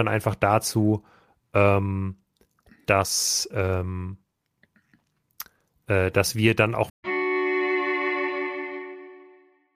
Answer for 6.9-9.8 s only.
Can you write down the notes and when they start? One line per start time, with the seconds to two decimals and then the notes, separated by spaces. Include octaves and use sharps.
7.04 D4 F#4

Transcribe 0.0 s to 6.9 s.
dann einfach dazu, ähm, dass, ähm, äh, dass wir dann auch